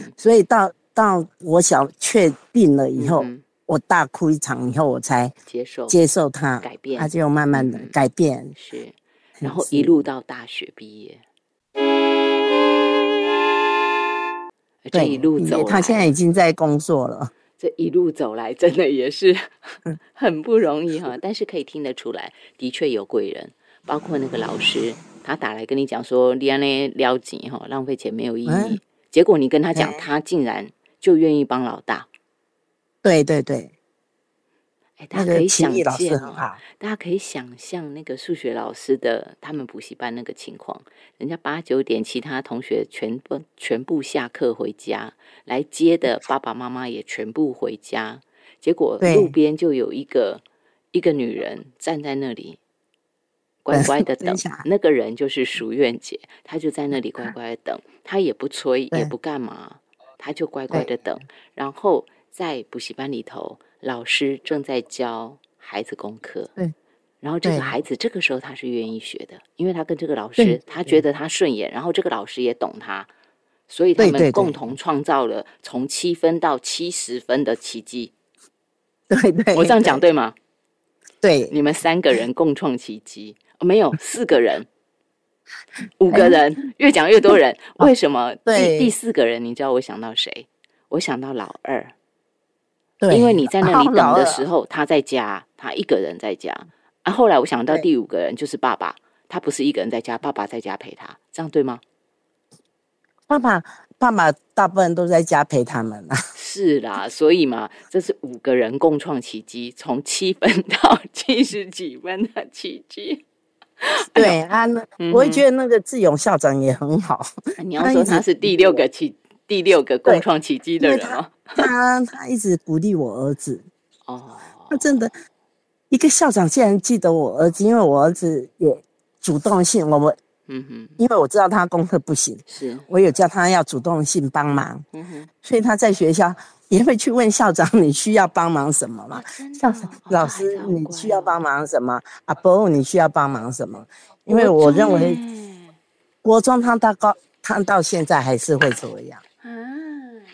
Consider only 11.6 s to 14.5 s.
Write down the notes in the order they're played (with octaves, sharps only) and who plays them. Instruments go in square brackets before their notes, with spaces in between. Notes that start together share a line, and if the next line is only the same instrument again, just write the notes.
[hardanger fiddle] C#4 E4 [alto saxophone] G#4
[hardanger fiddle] D4 C5
F4 A5